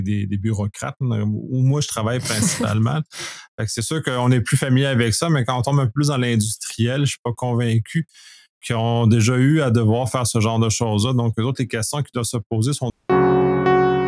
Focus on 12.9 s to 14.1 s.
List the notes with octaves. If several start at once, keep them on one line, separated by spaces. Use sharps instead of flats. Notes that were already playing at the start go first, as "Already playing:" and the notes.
D2 C#3 F#3 F#4
F#4